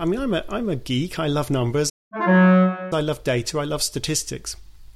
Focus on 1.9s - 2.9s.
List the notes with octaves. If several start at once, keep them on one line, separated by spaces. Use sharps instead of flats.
A3
F4
F#3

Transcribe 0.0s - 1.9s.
I mean, I'm a I'm a geek. I love numbers.